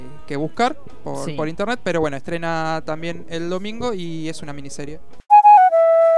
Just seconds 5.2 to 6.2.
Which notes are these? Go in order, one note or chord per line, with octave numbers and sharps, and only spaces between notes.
G#5
G#5
F#5
E5